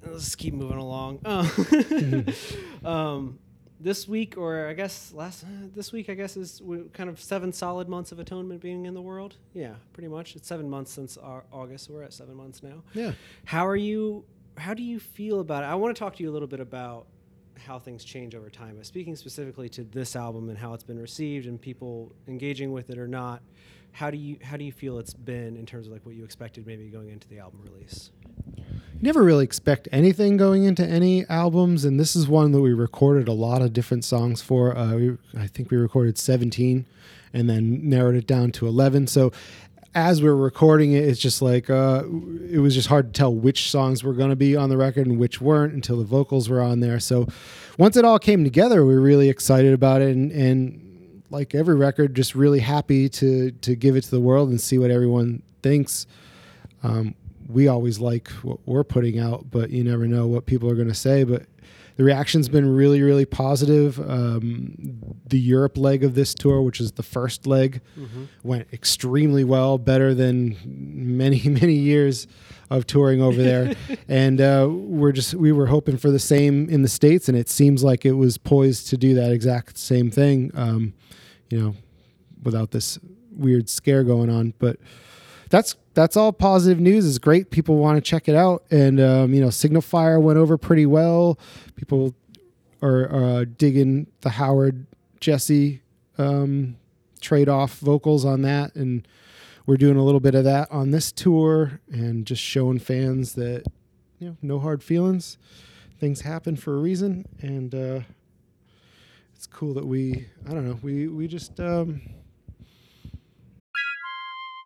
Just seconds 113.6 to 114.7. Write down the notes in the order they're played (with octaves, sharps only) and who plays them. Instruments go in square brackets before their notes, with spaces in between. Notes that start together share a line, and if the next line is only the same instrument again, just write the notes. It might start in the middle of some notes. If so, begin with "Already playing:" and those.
[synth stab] F6 G#6 B6 [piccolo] D#7
[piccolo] C6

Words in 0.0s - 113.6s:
Let's keep moving along. Um, um, this week, or I guess last uh, this week, I guess is kind of seven solid months of atonement being in the world. Yeah, pretty much. It's seven months since Au- August. So we're at seven months now. Yeah. How are you? How do you feel about it? I want to talk to you a little bit about how things change over time. But speaking specifically to this album and how it's been received and people engaging with it or not, how do you how do you feel it's been in terms of like what you expected maybe going into the album release? You never really expect anything going into any albums, and this is one that we recorded a lot of different songs for. Uh, we, I think we recorded 17 and then narrowed it down to 11. So as we are recording it, it's just like uh, it was just hard to tell which songs were going to be on the record and which weren't until the vocals were on there. So once it all came together, we were really excited about it, and, and like every record, just really happy to to give it to the world and see what everyone thinks. Um, we always like what we're putting out, but you never know what people are going to say. But the reaction's been really, really positive. Um, the Europe leg of this tour, which is the first leg, went extremely well, better than many, many years of touring over there. and uh, we're just we were hoping for the same in the states, and it seems like it was poised to do that exact same thing. Um, you know, without this weird scare going on, but that's that's all positive news. It's great. People want to check it out, and um, you know, Signal Fire went over pretty well. People are uh, digging the Howard Jesse um, trade off vocals on that, and we're doing a little bit of that on this tour, and just showing fans that you know, no hard feelings. Things happen for a reason, and uh, it's cool that we I don't know we we just. Um,